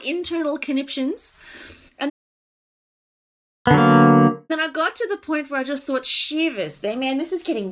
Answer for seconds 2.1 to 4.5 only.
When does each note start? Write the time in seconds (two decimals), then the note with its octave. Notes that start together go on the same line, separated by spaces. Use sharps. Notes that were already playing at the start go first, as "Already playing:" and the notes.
3.67 B3
3.71 D3
3.74 F#3
3.77 A#3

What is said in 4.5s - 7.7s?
then I got to the point where I just thought, shivers, there, man, this is getting